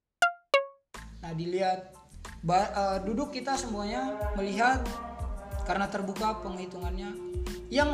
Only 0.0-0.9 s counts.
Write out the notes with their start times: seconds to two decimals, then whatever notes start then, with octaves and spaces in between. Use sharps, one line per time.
0.22 F5
0.54 C#5